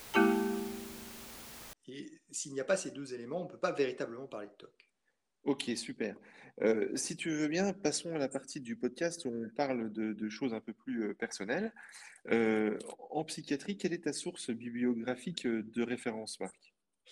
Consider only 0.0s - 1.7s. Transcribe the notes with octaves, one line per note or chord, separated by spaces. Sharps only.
G#3 A#3 E4 G4 A5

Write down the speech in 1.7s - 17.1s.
Et s'il n'y a pas ces deux éléments, on ne peut pas véritablement parler de TOC. Ok, super. Euh, si tu veux bien, passons à la partie du podcast où on parle de, choses un peu plus euh, personnelles. Euh, en psychiatrie, quelle est ta source bibliographique de référence, Marc?